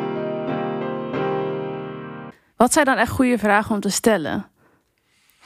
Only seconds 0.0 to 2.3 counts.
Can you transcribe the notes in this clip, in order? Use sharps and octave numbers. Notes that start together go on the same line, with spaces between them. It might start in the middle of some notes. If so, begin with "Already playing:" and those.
Already playing: C3 D#3 G3 A#3 F4
D#4
C3 D#3 G3 A#3 F4
G4 C5
C3 D#3 G3 A#3 G4 C5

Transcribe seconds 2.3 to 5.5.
Wat zijn dan echt goede vragen om te stellen?